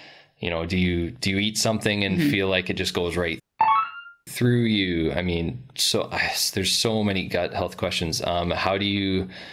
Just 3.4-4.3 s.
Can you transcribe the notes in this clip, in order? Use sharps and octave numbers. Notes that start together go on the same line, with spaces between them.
A5
C#6
E6
F6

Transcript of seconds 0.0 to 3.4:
you know do you do you eat something and feel like it just goes right